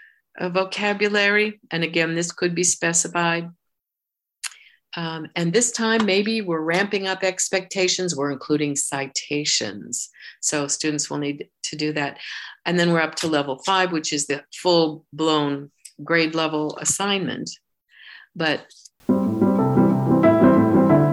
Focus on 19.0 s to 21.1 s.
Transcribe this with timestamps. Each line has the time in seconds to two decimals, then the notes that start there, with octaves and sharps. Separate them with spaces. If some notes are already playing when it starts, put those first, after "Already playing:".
19.09 G3 C4
19.26 A2
19.41 G3 C4
19.58 C3 A4
19.75 E3 G3 C4
19.91 C3
20.07 E3 G3 C4
20.23 A2 E4
20.40 E3 G3 C4
20.56 A2
20.72 E3 G3 C4
20.89 D3 E4